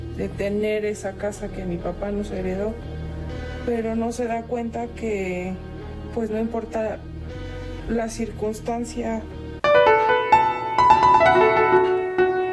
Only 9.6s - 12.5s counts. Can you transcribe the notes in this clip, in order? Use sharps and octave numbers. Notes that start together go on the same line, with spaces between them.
D5
B4
A4
B4
A5
B5
A5
B5
A5
E5
F#5
F#4
A4
A4
F#4
F#4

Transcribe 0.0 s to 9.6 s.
de tener esa casa que mi papá nos heredó, pero no se da cuenta que pues no importa la circunstancia